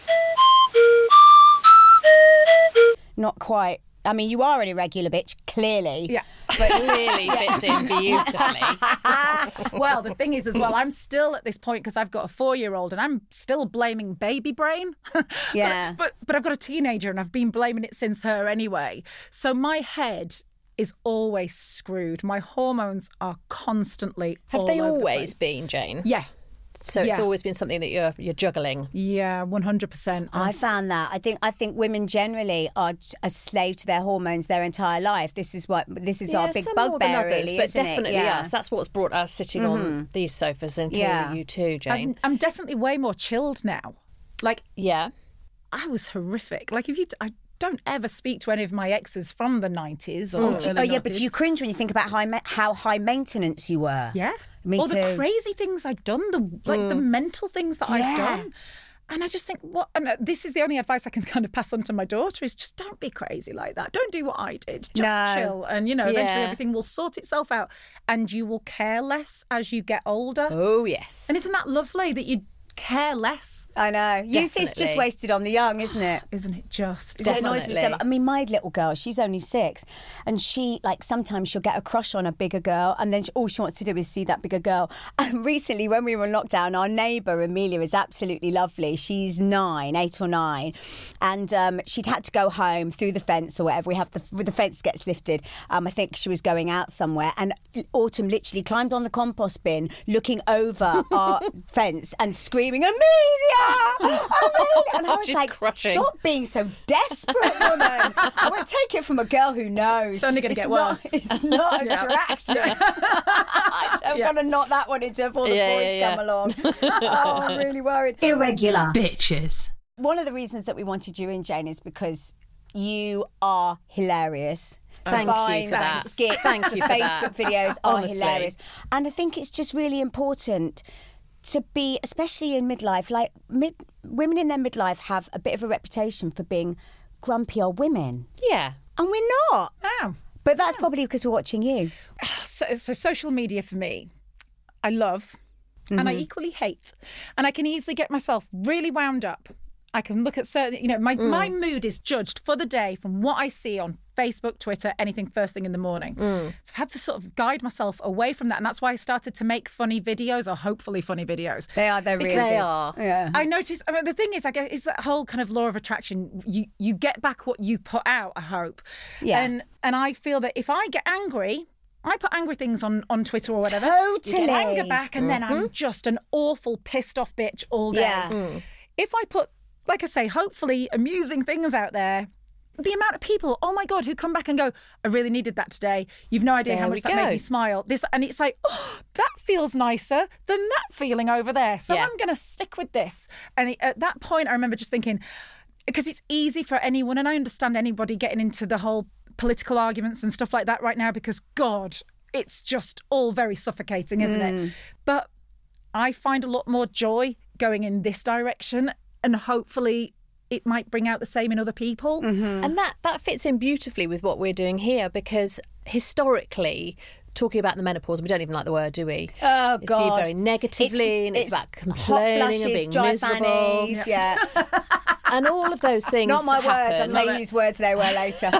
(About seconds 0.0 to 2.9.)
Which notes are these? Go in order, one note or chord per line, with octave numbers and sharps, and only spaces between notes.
E5
C6
A#4
D6
E6
D#5
E5
A#4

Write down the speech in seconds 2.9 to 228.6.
not quite. I mean, you are an irregular bitch, clearly. Yeah. But clearly fits in beautifully. well, the thing is, as well, I'm still at this point because I've got a four year old and I'm still blaming baby brain. Yeah. But, but I've got a teenager and I've been blaming it since her anyway. So my head is always screwed. My hormones are constantly. Have all they over the always place. been, Jane? Yeah. So it's always been something that you're you're juggling. Yeah, 100%. I found that. I think I think women generally are a slave to their hormones their entire life. This is what this is our big some more than bugbear, really, but isn't it? definitely Yeah. Mm-hmm. us. That's what's brought us sitting on these sofas, and clearly Yeah. you too, Jane. I'm, I'm definitely way more chilled now. Like, yeah. I was horrific. Like, if you. I don't ever speak to any of my exes from the 90s or Oh, early yeah, but you cringe when you think about high ma- how high maintenance you were. Yeah. Me All too. the crazy things I've done, the like the mental things that Yeah. I've done. And I just think, what? And uh, this is the only advice I can kind of pass on to my daughter: is just don't be crazy like that. Don't do what I did. Just No. chill, and you know, eventually Yeah. everything will sort itself out, and you will care less as you get older. Oh yes. And isn't that lovely that you care less? I know. Youth is just Definitely. wasted on the young, isn't it? Isn't it just? It annoys me so much. I mean, my little girl, she's only six, and she like sometimes she'll get a crush on a bigger girl, and then she, all she wants to do is see that bigger girl. And recently, when we were in lockdown, our neighbour Amelia is absolutely lovely. She's nine, eight or nine, and um, she'd had to go home through the fence or whatever. We have the the fence gets lifted. Um, I think she was going out somewhere, and Autumn literally climbed on the compost bin, looking over our fence and screaming, "Amelia, Amelia!" And I was She's like, crushing. "Stop being so desperate, woman. I won't take it from a girl who knows. It's only gonna get not- worse. It's not attractive. I'm Yeah. going to knock that one into before the Yeah, boys yeah, come along. oh, I'm really worried. Irregular. Bitches. One of the reasons that we wanted you in, Jane, is because you are hilarious. Thank the you for that. The skits, Thank you for Facebook that. videos are Honestly. hilarious. And I think it's just really important to be, especially in midlife, like mid, women in their midlife have a bit of a reputation for being grumpy old women. yeah. And we're not. Wow. But that's probably because we're watching you. so, so social media for me, I love and Mm-hmm. I equally hate. And I can easily get myself really wound up. I can look at certain, you know, my, Mm. my mood is judged for the day from what I see on Facebook, Twitter, anything first thing in the morning. Mm. So I've had to sort of guide myself away from that. And that's why I started to make funny videos or hopefully funny videos. They are, they're really. They are. Yeah. I notice. I mean, the thing is, I guess, is that whole kind of law of attraction. You you get back what you put out. I hope. Yeah. And and I feel that if I get angry. I put angry things on, on Twitter or whatever. You Totally. get anger back, and then I'm just an awful, pissed off bitch all day. Yeah. If I put, like I say, hopefully amusing things out there, the amount of people, oh my God, who come back and go, I really needed that today. You've no idea how much that made me smile. This and it's like, oh, that feels nicer than that feeling over there. So Yeah. I'm going to stick with this. And at that point, I remember just thinking, because it's easy for anyone, and I understand anybody getting into the whole political arguments and stuff like that right now because God, it's just all very suffocating, isn't Mm. it? But I find a lot more joy going in this direction, and hopefully, it might bring out the same in other people. Mm-hmm. And that that fits in beautifully with what we're doing here because historically talking about the menopause we don't even like the word do we Oh it's God! very negatively and it's, about hot complaining flushes, and being dry miserable fannies, yeah. and all of those things Not my words. I may use words they were later.